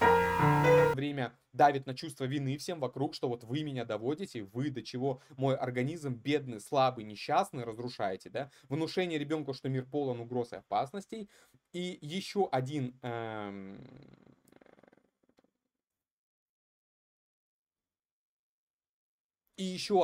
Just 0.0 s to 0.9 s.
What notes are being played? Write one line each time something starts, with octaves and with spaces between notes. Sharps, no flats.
F2 A#4
D3
B4
A#4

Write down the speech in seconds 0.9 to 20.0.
время давит на чувство вины всем вокруг, что вот вы меня доводите, вы до чего мой организм бедный, слабый, несчастный разрушаете, да. Внушение ребенку, что мир полон угроз и опасностей. И еще один эм, И еще